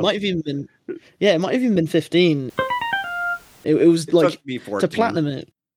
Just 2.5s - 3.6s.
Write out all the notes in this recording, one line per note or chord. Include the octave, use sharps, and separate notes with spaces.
C5
B5
A#5
G5
F5